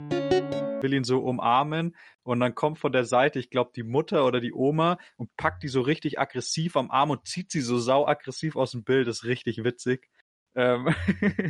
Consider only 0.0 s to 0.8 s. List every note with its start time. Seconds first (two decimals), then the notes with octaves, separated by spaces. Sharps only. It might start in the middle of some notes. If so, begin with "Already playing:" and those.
Already playing: D3
0.11 C#4 F4
0.31 F#4
0.52 A3 C#5